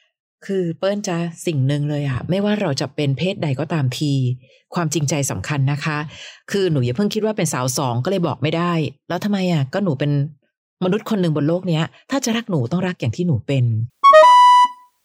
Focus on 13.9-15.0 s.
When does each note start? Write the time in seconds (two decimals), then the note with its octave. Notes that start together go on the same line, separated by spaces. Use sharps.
14.04 C#6
14.13 D#5
14.23 B5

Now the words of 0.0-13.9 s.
คือเปิ้ลจะสิ่งหนึ่งเลยอะไม่ว่าเราจะเป็นเพศใดก็ตามทีความจริงใจสำคัญนะคะคือหนูอย่าเพิ่งคิดว่าเป็นสาวสองก็เลยบอกไม่ได้แล้วทำไมอะก็หนูเป็นมนุษย์คนหนึ่งบนโลกเนี้ย ถ้าจะรักหนูต้องรักอย่างที่หนูเป็น